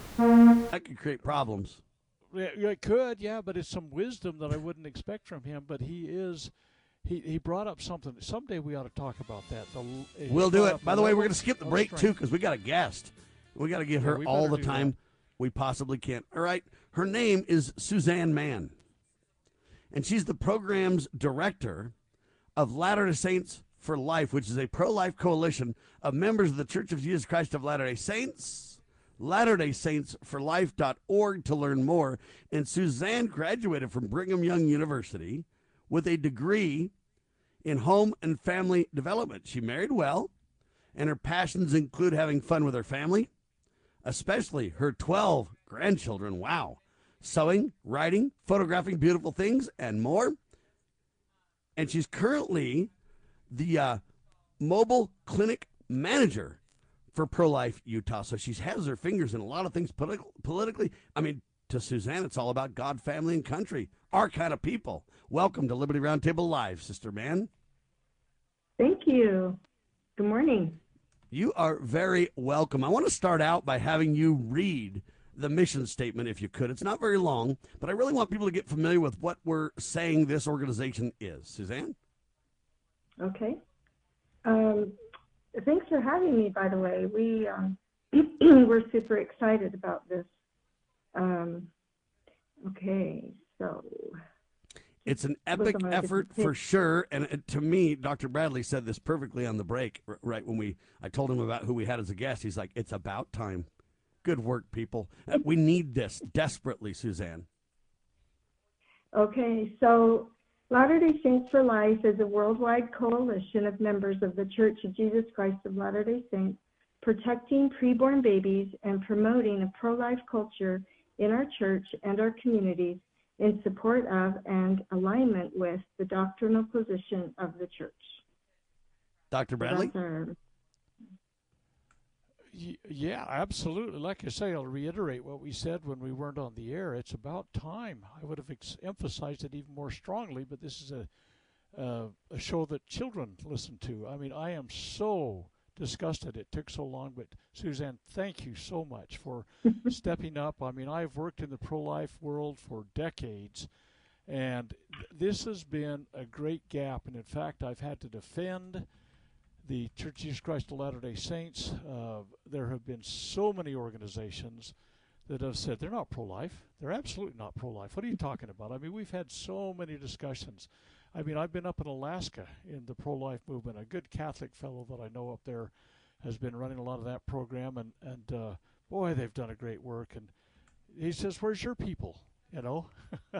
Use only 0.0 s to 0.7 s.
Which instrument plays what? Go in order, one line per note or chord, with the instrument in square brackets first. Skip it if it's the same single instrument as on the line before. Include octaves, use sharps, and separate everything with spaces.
[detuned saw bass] A#3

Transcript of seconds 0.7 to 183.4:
That could create problems." It could, yeah, but it's some wisdom that I wouldn't expect from him. But he is, he he brought up something. Someday we ought to talk about that. The, We'll do it. By the way, we're going to skip the break too because we got a guest. We got to give Yeah, her all the time that. We possibly can. All right. Her name is Suzanne Mann, and she's the program's director of Latter day Saints for Life, which is a pro life coalition of members of the Church of Jesus Christ of Latter day Saints. Latter day Saints for Life.org to learn more. And Suzanne graduated from Brigham Young University with a degree in home and family development. She married well, and her passions include having fun with her family, especially her 12 grandchildren. Wow. Sewing, writing, photographing beautiful things, and more. And she's currently the uh, mobile clinic manager for Pro Life Utah. So she has her fingers in a lot of things politi- politically. I mean, to Suzanne, it's all about God, family, and country. Our kind of people. Welcome to Liberty Roundtable Live, Sister Mann. Thank you. Good morning. You are very welcome. I want to start out by having you read the mission statement, if you could. It's not very long, but I really want people to get familiar with what we're saying this organization is. Suzanne? Okay. Um, thanks for having me, by the way. We, um, we're super excited about this. Um, okay, so It's an epic Listen, I think effort for sure. And to me, Dr. Bradley said this perfectly on the break, right when we I told him about who we had as a guest. He's like, "It's about time." Good work, people. Uh, We need this desperately, Suzanne. Okay, so Latter day Saints for Life is a worldwide coalition of members of the Church of Jesus Christ of Latter day Saints protecting preborn babies and promoting a pro life culture in our church and our communities in support of and alignment with the doctrinal position of the church. Dr. Bradley? Our- Yeah, absolutely. Like I say, I'll reiterate what we said when we weren't on the air. It's about time. I would have ex- emphasized it even more strongly, but this is a uh, a show that children listen to. I mean, I am so disgusted it It took so long, but Suzanne, thank you so much for stepping up. I mean, I've worked in the pro-life world for decades, and this has been a great gap. And in fact, I've had to defend the Church of Jesus Christ of Latter day Saints. Uh, there have been so many organizations that have said they're not pro life. They're absolutely not pro life. What are you talking about? I mean, we've had so many discussions. I mean, I've been up in Alaska in the pro life movement. A good Catholic fellow that I know up there has been running a lot of that program, and, and uh, boy, they've done a great work. And he says, Where's your people? You know,